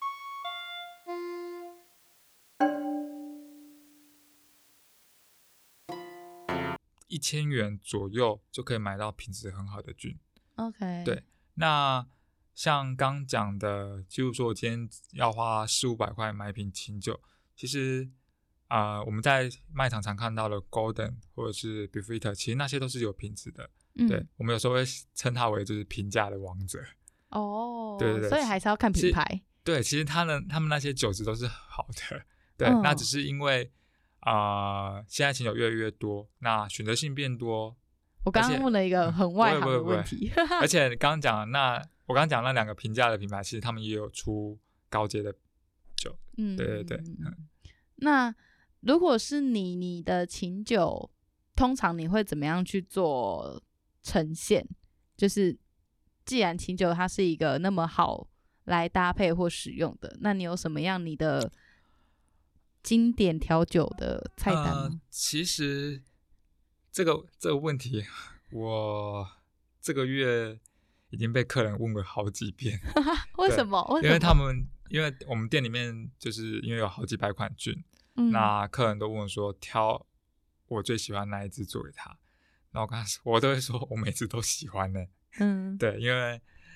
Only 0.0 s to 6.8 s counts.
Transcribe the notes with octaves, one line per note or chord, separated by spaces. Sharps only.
C#6
F5
F4
D4 C#5 D5 G5 C6
F3 B5
F2 C#3 F#3 E5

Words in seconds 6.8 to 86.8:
一千元左右就可以买到品质很好的 Gin。OK，对。那像刚讲的，就是说我今天要花四五百块买一瓶清酒，其实 啊、呃，我们在卖场常看到的 Golden 或者是 Beefeater，其实那些都是有品质的。嗯、对，我们有时候会称它为就是平价的王者。哦，对对对，所以还是要看品牌。对，其实他们他们那些酒质都是好的。对，嗯、那只是因为啊、呃，现在琴酒越来越多，那选择性变多。我刚刚问了一个很外行的问题， 而且你刚刚讲那我刚刚讲那两个平价的品牌，其实他们也有出高阶的酒。嗯，对对对。嗯、那如果是你，你的琴酒通常你会怎么样去做呈现？就是既然琴酒它是一个那么好来搭配或使用的，那你有什么样你的？经典调酒的菜单、呃、其实这个这个问题，我这个月已经被客人问过好几遍。为什么？为什么？因为他们因为我们店里面就是因为有好几百款嗯、那客人都问我说挑我最喜欢哪一支做给他，然后我跟他说，我都会说我每次都喜欢呢。嗯，对，因为